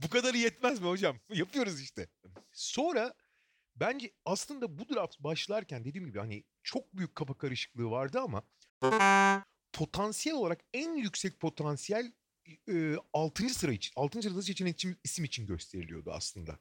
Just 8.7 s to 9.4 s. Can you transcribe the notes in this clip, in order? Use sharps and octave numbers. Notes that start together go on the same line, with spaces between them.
C3
A3
G3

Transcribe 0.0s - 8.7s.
Bu kadarı yetmez mi hocam? Yapıyoruz işte. Sonra bence aslında bu draft başlarken dediğim gibi hani çok büyük kafa karışıklığı vardı ama